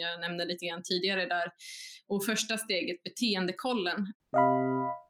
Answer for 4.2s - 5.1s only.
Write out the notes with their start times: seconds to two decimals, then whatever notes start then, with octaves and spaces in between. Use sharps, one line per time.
4.34 C3 D#5 F5 B5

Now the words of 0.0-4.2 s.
jag nämnde lite grann tidigare där. Och första steget, beteendekollen.